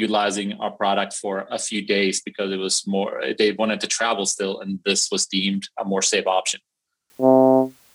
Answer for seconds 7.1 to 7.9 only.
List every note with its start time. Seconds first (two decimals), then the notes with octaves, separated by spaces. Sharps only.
7.22 C3